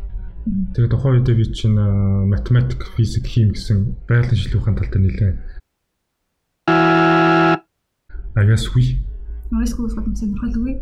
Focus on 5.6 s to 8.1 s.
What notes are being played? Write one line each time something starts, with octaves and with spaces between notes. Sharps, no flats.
E3 E4 F#4 G#5 E6 F6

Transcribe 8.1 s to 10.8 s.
авьяасгүй Авьяасгүй болоход сонирхолгүй.